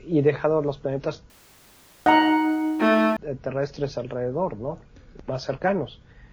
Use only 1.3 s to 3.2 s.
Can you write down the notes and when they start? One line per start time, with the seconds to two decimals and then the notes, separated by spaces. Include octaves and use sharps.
2.06 D#4 D#5 F#5 A#5
2.80 A3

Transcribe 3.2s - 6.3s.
eh, terrestres alrededor, ¿no? Más cercanos.